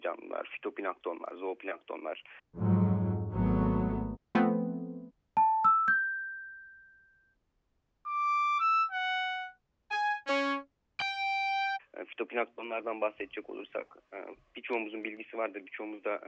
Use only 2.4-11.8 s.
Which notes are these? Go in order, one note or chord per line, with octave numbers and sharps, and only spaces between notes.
F2 G#2 F#3
G#1 F#3 A3 B3
F3 A3 B3 C4
A5
E6
G6
D6
E6
F#5
G#5
C#4
G5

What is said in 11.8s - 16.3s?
E, fitoplanktonlardan bahsedecek olursak e, birçoğumuzun bilgisi vardır. Birçoğumuzda